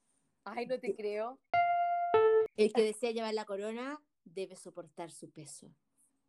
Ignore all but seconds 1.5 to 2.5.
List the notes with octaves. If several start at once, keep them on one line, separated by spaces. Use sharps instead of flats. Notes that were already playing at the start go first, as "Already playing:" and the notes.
F5
A4